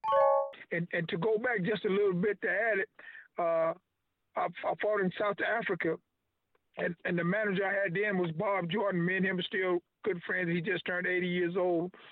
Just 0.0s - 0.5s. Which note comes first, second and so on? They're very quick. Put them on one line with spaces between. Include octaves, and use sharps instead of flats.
A5 C#6 C#5 D#5 G#5